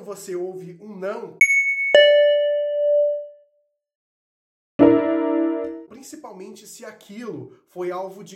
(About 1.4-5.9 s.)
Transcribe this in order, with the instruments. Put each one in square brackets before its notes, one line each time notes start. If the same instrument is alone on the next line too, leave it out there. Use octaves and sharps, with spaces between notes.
[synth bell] C#7
D5
[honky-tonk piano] D4 E4 A#4